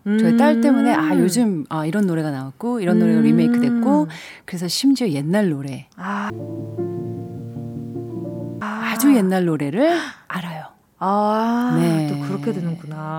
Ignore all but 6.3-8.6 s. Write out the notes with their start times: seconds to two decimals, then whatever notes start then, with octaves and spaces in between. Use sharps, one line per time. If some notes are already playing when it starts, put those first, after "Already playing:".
Already playing: A2 F4
6.39 E3 D4
6.49 E4
6.58 A2
6.78 F3 F4
6.97 A#2
7.17 A#2
7.37 A#2
7.55 A#2
7.76 A#2
7.95 A#2 F4
8.10 E4
8.15 F3
8.24 D4
8.34 A#2
8.40 D4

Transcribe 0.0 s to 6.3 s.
음. 저희 딸 때문에 아 요즘 아 이런 노래가 나왔고 이런 노래가 음. 리메이크 됐고 그래서 심지어 옛날 노래.